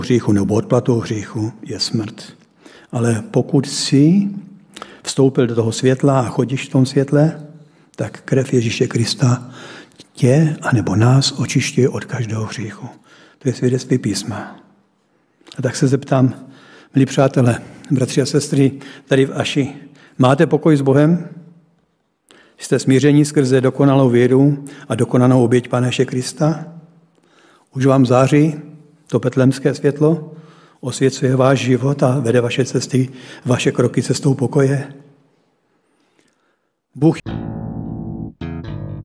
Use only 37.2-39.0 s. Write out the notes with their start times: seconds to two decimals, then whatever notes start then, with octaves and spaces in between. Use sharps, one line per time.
37.26 D#1 A1 A2
38.41 E2 C#3
38.64 G1 A2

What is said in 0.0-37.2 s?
hříchu nebo odplatou hříchu je smrt. Ale pokud si vstoupil do toho světla a chodíš v tom světle, tak krev Ježíše Krista tě anebo nás očišťuje od každého hříchu. To je svědectví písma. A tak se zeptám, milí přátelé, bratři a sestry, tady v Aši, máte pokoj s Bohem? Jste smíření skrze dokonalou věru a dokonanou oběť Paneše Krista? Už vám září to petlemské světlo? Osvěcuje váš život a vede vaše cesty, vaše kroky cestou pokoje? Bůh